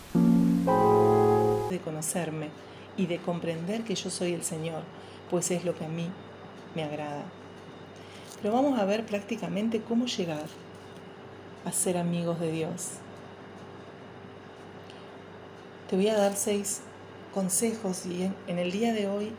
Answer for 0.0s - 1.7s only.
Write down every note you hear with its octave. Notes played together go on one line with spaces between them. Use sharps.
F3 A#3 C#4
A2 F#4 G#4 C5 G5 B5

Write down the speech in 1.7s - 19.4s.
de conocerme y de comprender que yo soy el Señor, pues es lo que a mí me agrada. Pero vamos a ver prácticamente cómo llegar a ser amigos de Dios. Te voy a dar seis consejos y en, el día de hoy,